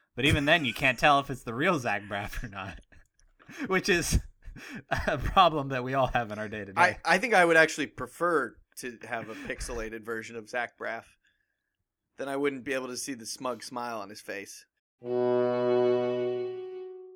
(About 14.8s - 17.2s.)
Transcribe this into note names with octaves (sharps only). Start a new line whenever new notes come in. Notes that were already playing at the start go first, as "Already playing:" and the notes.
B2 F#4 G4